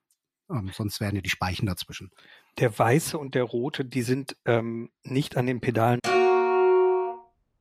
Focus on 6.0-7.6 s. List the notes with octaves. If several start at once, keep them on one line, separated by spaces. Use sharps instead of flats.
A#3 F#4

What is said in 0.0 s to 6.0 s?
ähm, sonst wären ja die Speichen dazwischen. Der weiße und der rote, die sind ähm, nicht an den Pedalen.